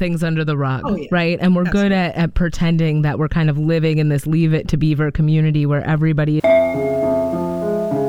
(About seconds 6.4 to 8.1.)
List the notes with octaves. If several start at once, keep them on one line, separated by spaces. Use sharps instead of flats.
F2 E5
C#3
F2
F3
G#3
C#3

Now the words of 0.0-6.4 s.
things under the rug, oh, yeah. right? And we're good at, at pretending that we're kind of living in this leave it to beaver community where everybody